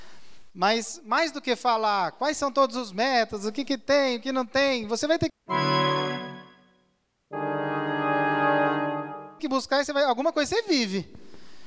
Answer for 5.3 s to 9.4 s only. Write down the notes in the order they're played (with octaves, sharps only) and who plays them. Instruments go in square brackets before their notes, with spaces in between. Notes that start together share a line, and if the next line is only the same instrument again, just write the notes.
[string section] D3 B3 G#6 [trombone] F#3 [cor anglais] E4 [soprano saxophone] C6
[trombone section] D3 D#3 G3 D4 G#4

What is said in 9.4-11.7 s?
que buscar e você vai, alguma coisa você vive.